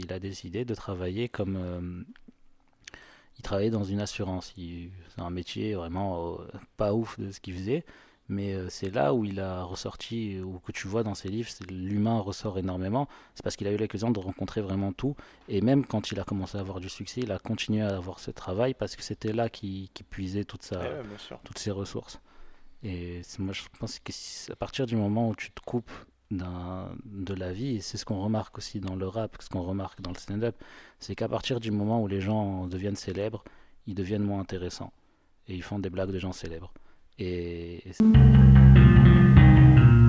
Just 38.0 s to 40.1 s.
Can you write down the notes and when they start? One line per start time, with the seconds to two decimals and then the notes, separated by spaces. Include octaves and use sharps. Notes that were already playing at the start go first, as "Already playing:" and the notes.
Already playing: A3
38.14 C2
38.34 C2
38.55 C2
38.75 A#2 F3
38.96 C2
39.05 F3
39.16 C2
39.36 C2 D#3
39.56 C2
39.76 A#2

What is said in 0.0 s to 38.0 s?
il a décidé de travailler comme, euh, il travaillait dans une assurance. C'est un métier vraiment pas ouf de ce qu'il faisait, mais euh, c'est là où il a ressorti, ou que tu vois dans ses livres, l'humain ressort énormément. C'est parce qu'il a eu l'occasion de rencontrer vraiment tout. Et même quand il a commencé à avoir du succès, il a continué à avoir ce travail parce que c'était là qu'il puisait toute sa, Ouais, toutes ses ressources. Et moi, je pense que à partir du moment où tu te coupes de la vie, et c'est ce qu'on remarque aussi dans le rap, ce qu'on remarque dans le stand-up, c'est qu'à partir du moment où les gens deviennent célèbres, ils deviennent moins intéressants. Et ils font des blagues de gens célèbres. Et,